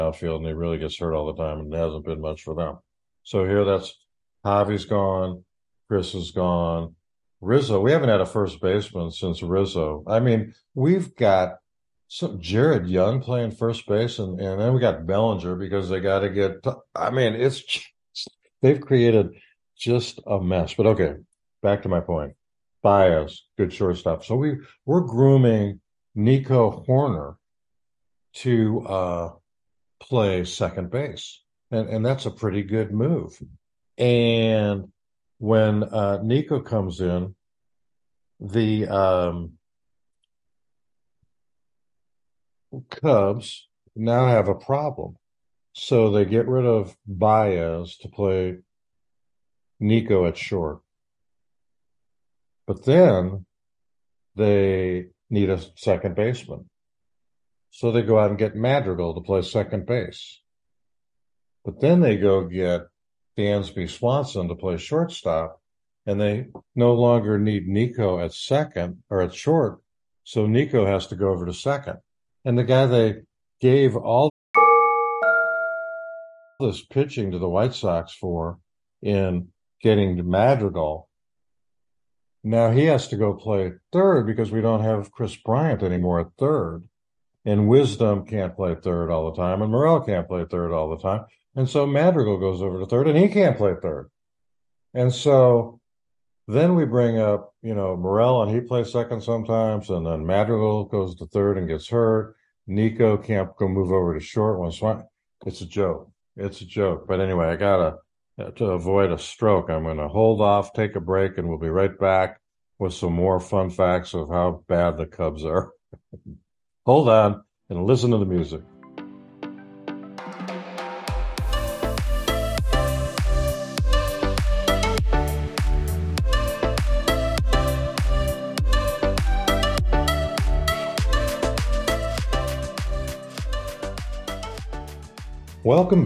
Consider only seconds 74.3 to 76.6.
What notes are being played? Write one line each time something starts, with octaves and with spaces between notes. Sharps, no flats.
A#4 G#5 D6 C#7
E5 F6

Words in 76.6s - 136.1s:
this pitching to the White Sox for in getting Madrigal, now he has to go play third because we don't have Kris Bryant anymore at third. And Wisdom can't play third all the time, and Morel can't play third all the time. And so Madrigal goes over to third, and he can't play third. And so then we bring up, you know, Morel, and he plays second sometimes, and then Madrigal goes to third and gets hurt. Nico can't go move over to short Swan. It's a joke. It's a joke. But anyway, I gotta uh, to avoid a stroke. I'm to hold off, take a break, and we'll be right back with some more fun facts of how bad the Cubs are. hold on and listen to the music. Welcome